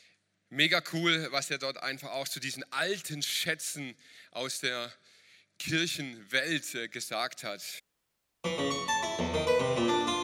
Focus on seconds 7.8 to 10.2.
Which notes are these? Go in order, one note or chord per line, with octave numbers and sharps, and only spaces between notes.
E3
C#3
C#6
A5
E4
E2
D#3
B4
C3
A#2
D4
F4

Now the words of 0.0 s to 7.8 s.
Mega cool, was er dort einfach auch zu diesen alten Schätzen aus der Kirchenwelt äh, gesagt hat.